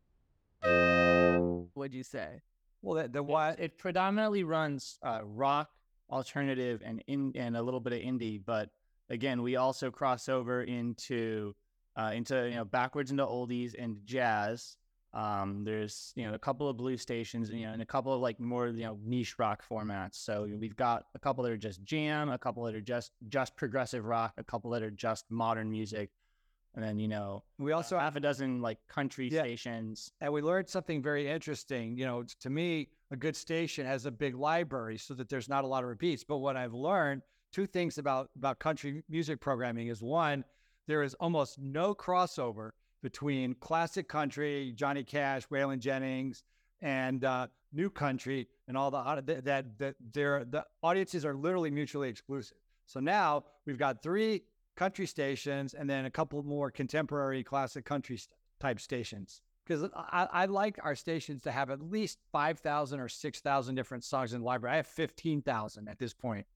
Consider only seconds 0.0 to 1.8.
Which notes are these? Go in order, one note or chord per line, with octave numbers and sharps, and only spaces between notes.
F2 C5 D#5